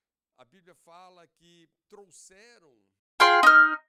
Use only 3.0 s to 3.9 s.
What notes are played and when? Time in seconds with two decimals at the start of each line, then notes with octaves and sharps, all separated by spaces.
3.20 F4 G#4 G5 C6
3.43 D#4 F6